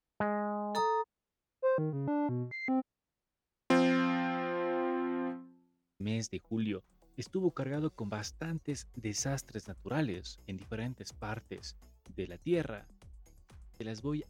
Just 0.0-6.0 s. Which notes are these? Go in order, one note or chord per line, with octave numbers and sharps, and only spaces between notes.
G#3
A4 A#5 D#6
C5
D#3
C#3
D4
B2
C7
C4
F3 C4 F4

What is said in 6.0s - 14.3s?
mes de julio estuvo cargado con bastantes desastres naturales en diferentes partes de la Tierra. Te las voy